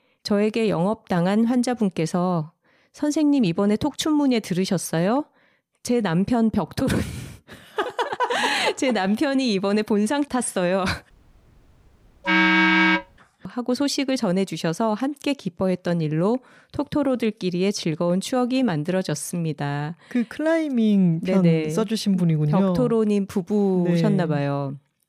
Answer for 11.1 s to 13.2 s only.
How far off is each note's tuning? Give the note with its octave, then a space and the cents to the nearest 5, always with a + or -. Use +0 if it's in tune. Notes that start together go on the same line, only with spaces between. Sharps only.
F#3 +5 E4 -45